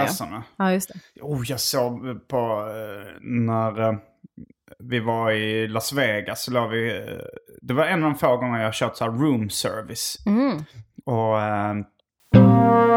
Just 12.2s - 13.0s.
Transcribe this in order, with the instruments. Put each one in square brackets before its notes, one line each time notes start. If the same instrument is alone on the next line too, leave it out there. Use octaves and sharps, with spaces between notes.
[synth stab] A#2 G3 C4 [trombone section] A#3